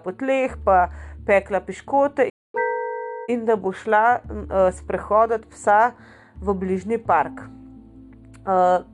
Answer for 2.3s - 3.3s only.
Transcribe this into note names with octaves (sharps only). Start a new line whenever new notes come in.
A4 B4 A#5 G6 B6